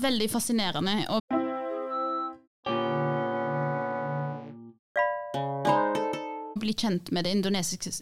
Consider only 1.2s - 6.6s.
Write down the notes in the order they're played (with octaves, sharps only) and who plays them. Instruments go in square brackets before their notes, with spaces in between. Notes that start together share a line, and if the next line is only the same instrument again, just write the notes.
[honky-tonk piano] C4 E4 [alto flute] C5
[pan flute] G#4
E6
[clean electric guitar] A#2 G4 [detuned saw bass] D3 [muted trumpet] B3 [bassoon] C#4
[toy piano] D5 F5 B5
[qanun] C#3
[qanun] G#3 D#4 C5 [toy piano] D5 B5
[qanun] A4
A4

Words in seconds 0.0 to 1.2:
veldig fascinerende å